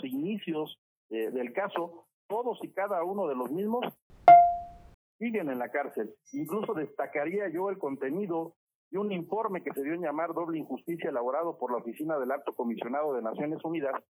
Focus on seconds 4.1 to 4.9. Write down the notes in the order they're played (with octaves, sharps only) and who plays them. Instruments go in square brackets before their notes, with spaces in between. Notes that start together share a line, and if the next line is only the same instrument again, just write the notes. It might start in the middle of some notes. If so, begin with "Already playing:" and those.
[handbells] F5